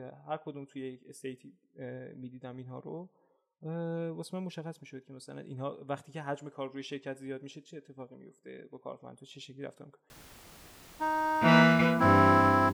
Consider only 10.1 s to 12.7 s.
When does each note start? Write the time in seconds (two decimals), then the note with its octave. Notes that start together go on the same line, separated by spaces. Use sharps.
11.00 D#4
11.42 E3 A#3 B4
12.00 G2 C4 E4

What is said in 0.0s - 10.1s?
هر کدوم توی یک استیتی می‌دیدم اینها رو واسه من مشخص می‌شد که مثلا اینها وقتی که حجم کار روی شرکت زیاد میشه چه اتفاقی میفته با کارمند چه شکلی رفتار می‌کنه